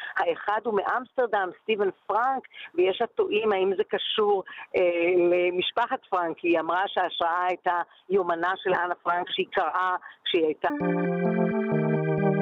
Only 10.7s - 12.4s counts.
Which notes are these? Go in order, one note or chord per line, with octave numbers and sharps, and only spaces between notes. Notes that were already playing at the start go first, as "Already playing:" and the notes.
Already playing: D4
F3 G4
A3
D#3
G3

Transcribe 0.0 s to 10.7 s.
האחד הוא מאמסטרדם, סטיבן פרנק, ויש הטועים האם זה קשור קשור אה, למשפחת פרנק, היא אמרה שההשראה הייתה יומנה של אנה פרנק שהיא קראה כשהיא הייתה